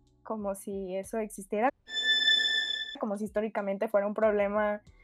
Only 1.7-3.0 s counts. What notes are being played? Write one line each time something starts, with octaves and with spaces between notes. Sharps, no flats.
A6